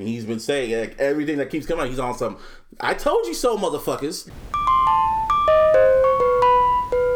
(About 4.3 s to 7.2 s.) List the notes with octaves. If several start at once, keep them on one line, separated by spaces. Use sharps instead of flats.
D6
C6
A5
D6
D#5
C5
C#6
B4
B5
B4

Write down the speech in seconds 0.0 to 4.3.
and he's been saying like, everything that keeps coming out. He's on some. I told you so, motherfuckers.